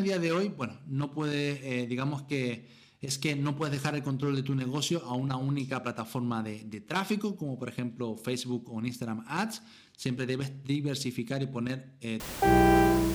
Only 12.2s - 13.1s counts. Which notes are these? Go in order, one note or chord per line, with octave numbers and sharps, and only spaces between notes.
B1 G#3 E4 G4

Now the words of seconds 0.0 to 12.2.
el día de hoy, bueno, no puede, eh, digamos que es que no puedes dejar el control de tu negocio a una única plataforma de, tráfico, como por ejemplo Facebook o Instagram Ads. Siempre debes diversificar y poner eh,